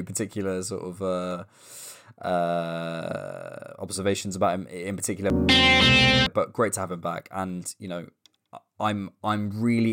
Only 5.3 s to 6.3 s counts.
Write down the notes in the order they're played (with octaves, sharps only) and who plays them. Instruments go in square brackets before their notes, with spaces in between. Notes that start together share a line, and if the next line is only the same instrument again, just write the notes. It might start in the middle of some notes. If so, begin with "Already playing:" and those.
Already playing: [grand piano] E2 C#3 F#3 A#3 D4
[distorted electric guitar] C4
[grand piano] C2 B2 G#3 [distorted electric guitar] C4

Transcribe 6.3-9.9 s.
but great to have him back. And you know, I'm I'm really